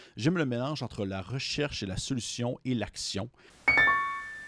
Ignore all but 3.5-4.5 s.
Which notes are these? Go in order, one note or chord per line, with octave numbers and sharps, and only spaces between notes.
C#7
A6
C#6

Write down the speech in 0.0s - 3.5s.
J'aime le mélange entre la recherche et la solution et l'action.